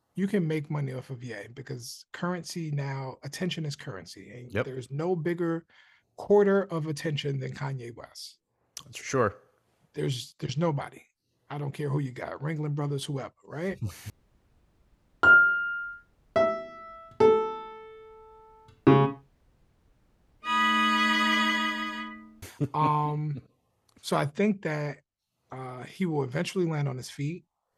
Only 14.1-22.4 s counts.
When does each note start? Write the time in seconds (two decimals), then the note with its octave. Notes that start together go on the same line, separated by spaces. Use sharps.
15.23 F6
16.36 E5
17.20 A4
18.87 C#3
20.45 A3 D#4 B5 D#6 F#6 G#6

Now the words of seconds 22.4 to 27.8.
um, so I think that uh, he will eventually land on his feet.